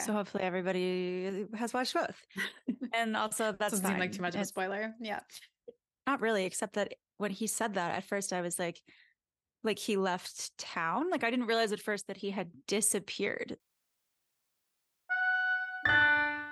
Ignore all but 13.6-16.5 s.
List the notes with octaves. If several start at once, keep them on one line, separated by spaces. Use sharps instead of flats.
F#5
D4 F#6 A6